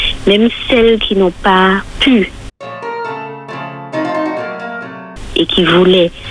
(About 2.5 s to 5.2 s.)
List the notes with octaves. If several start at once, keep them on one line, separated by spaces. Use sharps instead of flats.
A#2 F3 A3 C#5
A#4
C#3 A3 A4
C#3 F3 A3
C3 F3 A3 D#4
F4
D#4
F#4
A2 F#3 A3 A#3
A#3
C3 F#3 A3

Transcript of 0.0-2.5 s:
même celles qui n'ont pas pu